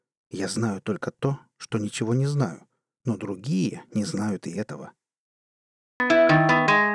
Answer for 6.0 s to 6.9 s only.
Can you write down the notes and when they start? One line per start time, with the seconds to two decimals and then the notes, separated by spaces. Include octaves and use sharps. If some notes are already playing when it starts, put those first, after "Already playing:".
Already playing: B3
6.10 E4
6.29 D#3
6.49 B3
6.68 G#3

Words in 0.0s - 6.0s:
«Я знаю только то, что ничего не знаю, но другие не знают и этого».